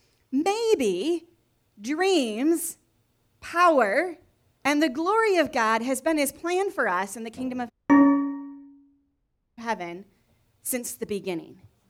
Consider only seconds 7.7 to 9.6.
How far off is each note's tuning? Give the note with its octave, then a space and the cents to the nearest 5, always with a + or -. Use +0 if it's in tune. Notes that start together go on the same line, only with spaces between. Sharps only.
C#4 +20 A#5 +0 C#6 +45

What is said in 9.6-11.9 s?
heaven since the beginning.